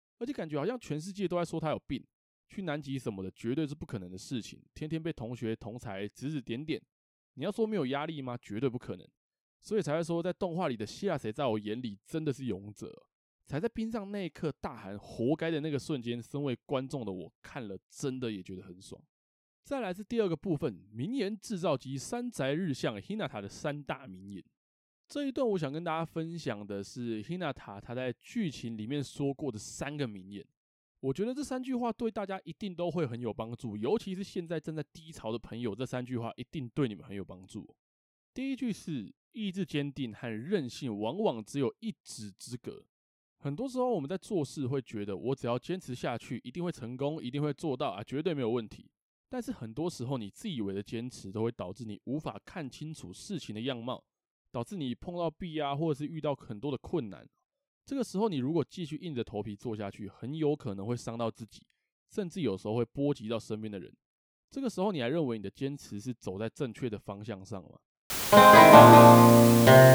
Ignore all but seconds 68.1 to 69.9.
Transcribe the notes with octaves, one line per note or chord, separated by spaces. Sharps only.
G#3 C4
D#3 E4 G#4
A#2 F3 D4
F3
C3